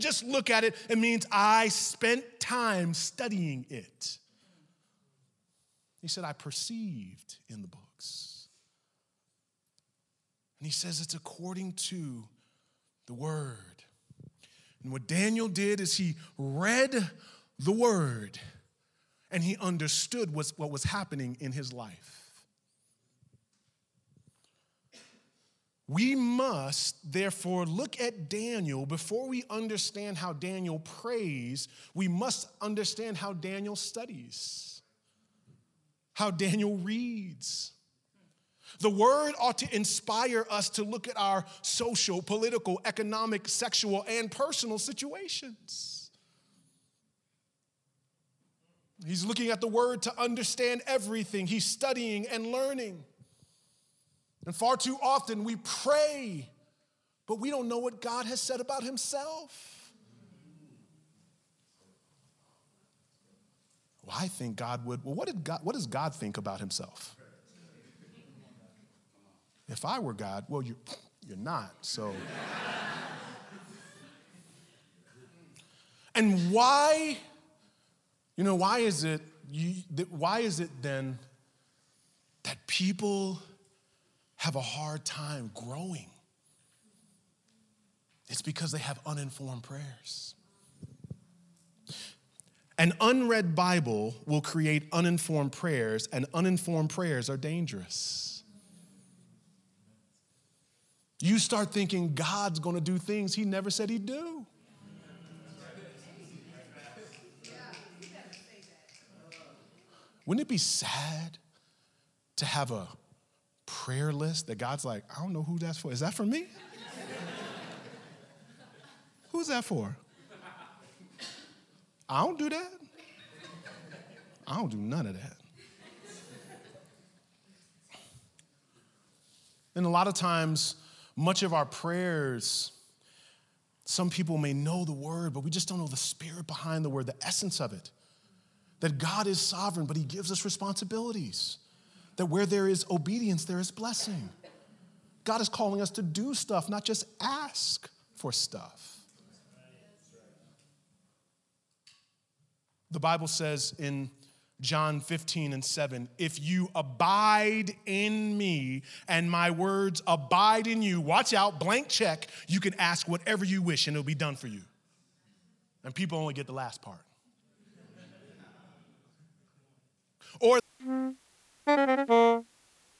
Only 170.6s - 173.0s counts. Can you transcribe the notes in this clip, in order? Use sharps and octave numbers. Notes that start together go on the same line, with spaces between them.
C4
D4
C#4
C4
C#4
A#3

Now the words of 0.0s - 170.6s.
just look at it. It means I spent time studying it. He said, I perceived in the books. And he says it's according to the word. And what Daniel did is he read the word and he understood what was happening in his life. We must therefore look at Daniel before we understand how Daniel prays. We must understand how Daniel studies, how Daniel reads. The word ought to inspire us to look at our social, political, economic, sexual, and personal situations. He's looking at the word to understand everything. He's studying and learning. And far too often we pray, but we don't know what God has said about himself. Well, I think God would. Well, what, did God, what does God think about himself? If I were God, well, you, you're not, so. and why, you know, why is it, you, that why is it then that people have a hard time growing? It's because they have uninformed prayers. An unread Bible will create uninformed prayers, and uninformed prayers are dangerous. You start thinking God's going to do things he never said he'd do. Wouldn't it be sad to have a prayer list that God's like, I don't know who that's for. Is that for me? Who's that for? I don't do that. I don't do none of that. And a lot of times, much of our prayers, some people may know the word, but we just don't know the spirit behind the word, the essence of it. That God is sovereign, but He gives us responsibilities. That where there is obedience, there is blessing. God is calling us to do stuff, not just ask for stuff. The Bible says in John 15 and 7 If you abide in me and my words abide in you, watch out, blank check, you can ask whatever you wish and it'll be done for you. And people only get the last part. Or